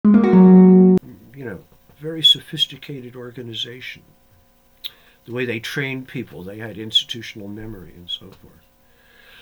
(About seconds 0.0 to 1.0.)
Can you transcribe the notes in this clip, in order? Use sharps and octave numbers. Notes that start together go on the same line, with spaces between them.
G#3
A#3
F#4
F#3